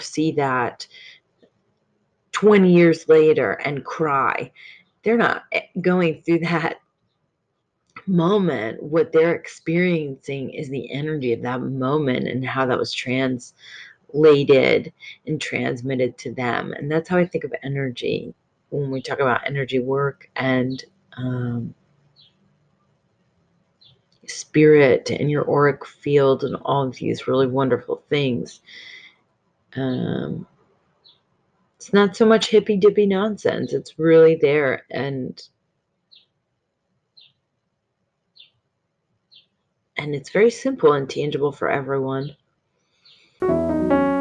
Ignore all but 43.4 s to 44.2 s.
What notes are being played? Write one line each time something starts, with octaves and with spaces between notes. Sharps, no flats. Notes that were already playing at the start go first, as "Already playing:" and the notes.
F#4
E2 E4
D#4
F#3
C#4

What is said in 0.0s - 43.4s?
see that 20 years later and cry. They're not eh, going through that moment. What they're experiencing is the energy of that moment and how that was translated and transmitted to them. And that's how I think of energy when we talk about energy work and um, spirit and your auric field and all of these really wonderful things. Um, it's not so much hippy dippy nonsense. It's really there. And and it's very simple and tangible for everyone.